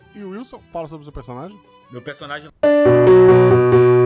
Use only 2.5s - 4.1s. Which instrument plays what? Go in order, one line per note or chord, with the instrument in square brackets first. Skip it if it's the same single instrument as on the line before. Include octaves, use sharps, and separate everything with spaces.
[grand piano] D4
B2
F#3
B2
B2
B2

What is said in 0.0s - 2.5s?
E o Wilson, fala sobre o seu personagem. Meu personagem